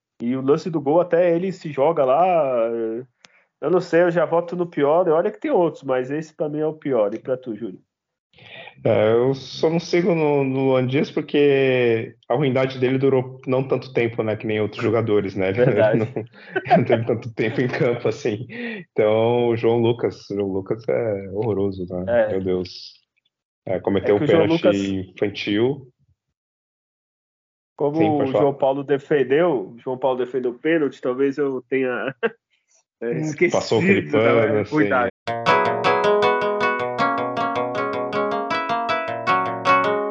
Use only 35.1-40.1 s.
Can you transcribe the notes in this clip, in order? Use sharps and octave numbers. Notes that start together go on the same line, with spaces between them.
A#2
F#3 B3 E4 G#4
A#2
F#3 B3 E4 G#4
G#3
B3 F#4
G#3
B3 F#4
B2
A#3 C#4
B2
A#3 C#4
B2
G#3 C#4
B2
G#3 C#4
A#3
E4 B4 E5
A#3
E4 B4 E5
A#2
F#3 C#4 F#4
A#2
F#3 C#4 F#4
G#3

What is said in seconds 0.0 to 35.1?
E o lance do gol, até ele se joga lá. Eu não sei, eu já voto no pior. Olha que tem outros, mas esse para mim é o pior. E para tu, Júlio? É, eu só não sigo no, no Andias porque a ruindade dele durou não tanto tempo, né? Que nem outros jogadores, né? Ele não, não, teve tanto tempo em campo assim. Então, o João Lucas, o João Lucas é horroroso, né? É. Meu Deus. É, cometeu é um pênalti Lucas... infantil. Como Sim, o João Paulo defendeu, o João Paulo defendeu o pênalti, talvez eu tenha é, esquecido Passou aquele pano, assim,